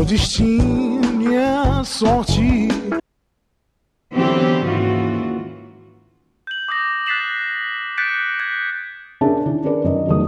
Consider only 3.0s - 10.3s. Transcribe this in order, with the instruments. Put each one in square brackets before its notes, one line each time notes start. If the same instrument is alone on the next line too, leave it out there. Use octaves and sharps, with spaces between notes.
[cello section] D3 E3 F#3 B3 C4 G4
D#2 G#2 C#3 E3 F4 F#4
[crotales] G6 F#7
D6 D#6 G6 A#6
F#6 A6 B6 C7 E7 F#7
F#6 G6 A6 B6 C#7 D7
F#6 G#6
[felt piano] C#4 D4 G#4 A#4 E5 A5
D#3 D4 E4
C#4 D4 G#4 A#4 B4 D5
F#2 D#3 D#5
E2 D#3 F#3 A3 F#4 D#6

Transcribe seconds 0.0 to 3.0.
ao destino e à sorte